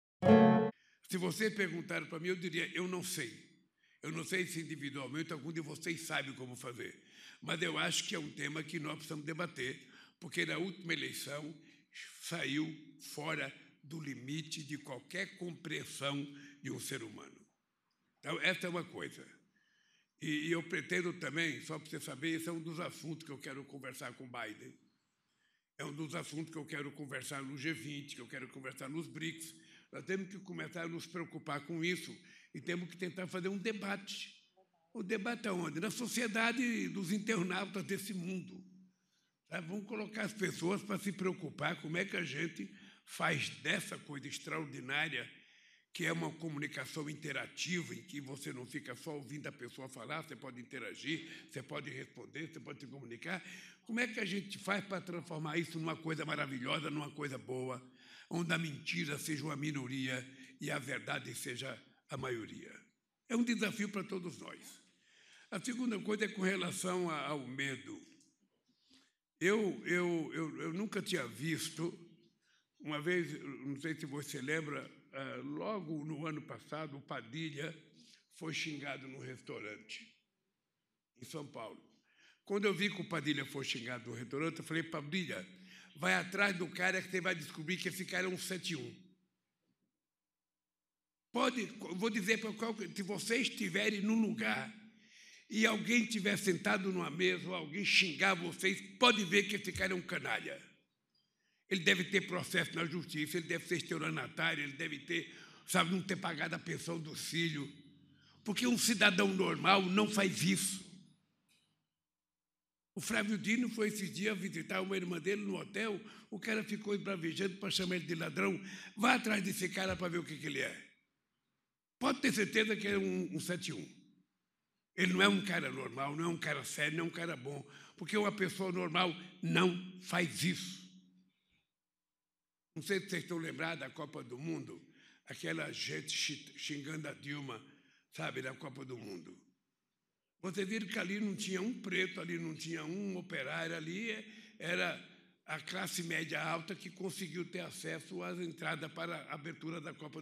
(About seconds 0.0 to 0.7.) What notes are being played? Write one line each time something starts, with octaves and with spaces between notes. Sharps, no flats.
C#3 F#3 A3 A#3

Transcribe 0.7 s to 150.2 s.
Se você perguntar para mim, eu diria: eu não sei. Eu não sei se individualmente algum de vocês sabe como fazer. Mas eu acho que é um tema que nós precisamos debater, porque na última eleição saiu fora do limite de qualquer compreensão de um ser humano. Então, essa é uma coisa. E, e eu pretendo também, só para você saber, esse é um dos assuntos que eu quero conversar com Biden. É um dos assuntos que eu quero conversar no G20, que eu quero conversar nos BRICS. Nós temos que começar a nos preocupar com isso e temos que tentar fazer um debate. O debate aonde? Na sociedade dos internautas desse mundo. Sabe? Vamos colocar as pessoas para se preocupar como é que a gente faz dessa coisa extraordinária, que é uma comunicação interativa, em que você não fica só ouvindo a pessoa falar, você pode interagir, você pode responder, você pode se comunicar. Como é que a gente faz para transformar isso numa coisa maravilhosa, numa coisa boa, onde a mentira seja uma minoria e a verdade seja a maioria? É um desafio para todos nós. A segunda coisa é com relação ao medo. Eu, eu, eu, eu nunca tinha visto, uma vez, não sei se você lembra, logo no ano passado, o Padilha foi xingado num restaurante em São Paulo. Quando eu vi que o Padilha foi xingado no restaurante, eu falei, Padilha, vai atrás do cara que você vai descobrir que esse cara é um 71. Pode, vou dizer para qual, se vocês estiverem num lugar e alguém estiver sentado numa mesa ou alguém xingar vocês, pode ver que esse cara é um canalha. Ele deve ter processo na justiça, ele deve ser estelionatário, ele deve ter, sabe, não ter pagado a pensão do filho. Porque um cidadão normal não faz isso. O Flávio Dino foi esses dias visitar uma irmã dele no hotel, o cara ficou embravejando para chamar ele de ladrão. Vá atrás desse cara para ver o que, que ele é. Pode ter certeza que é um, um 71. Ele não é um cara normal, não é um cara sério, não é um cara bom, porque uma pessoa normal não faz isso. Não sei se vocês estão lembrados da Copa do Mundo, aquela gente xingando a Dilma, sabe, da Copa do Mundo. Vocês viram que ali não tinha um preto, ali não tinha um operário, ali era a classe média alta que conseguiu ter acesso às entradas para a abertura da Copa